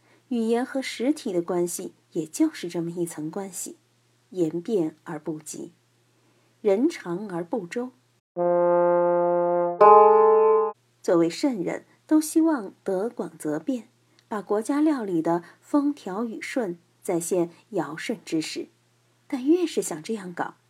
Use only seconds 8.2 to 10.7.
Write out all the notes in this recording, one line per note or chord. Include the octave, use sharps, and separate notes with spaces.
F3
G#3 A4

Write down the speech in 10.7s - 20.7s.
作为圣人，都希望得广则变，把国家料理的风调雨顺，再现尧舜之时。但越是想这样搞，